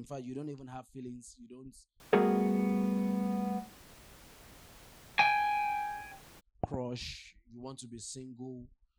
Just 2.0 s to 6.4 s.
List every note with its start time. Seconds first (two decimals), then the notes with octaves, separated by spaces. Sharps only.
2.13 G3 A3 B3 F#4 G#4 A#4
5.19 G5 G#5